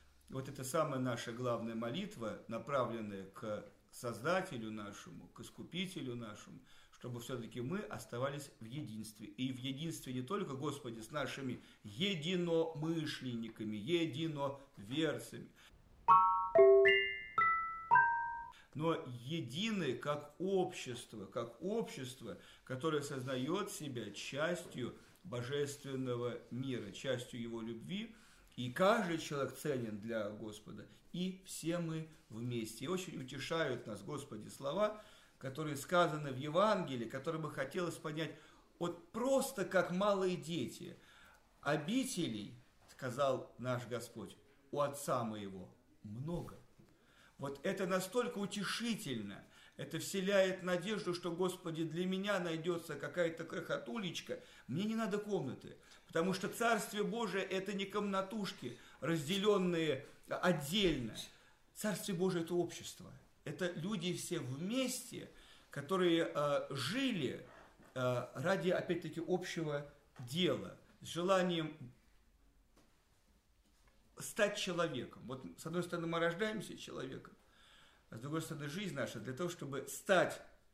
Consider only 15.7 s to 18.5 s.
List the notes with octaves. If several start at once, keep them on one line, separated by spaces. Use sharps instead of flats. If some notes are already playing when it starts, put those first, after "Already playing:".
A#5 C#6 E6
G4 E5
A6 B6 C7 F7
E6 B6
A#5 B5 G6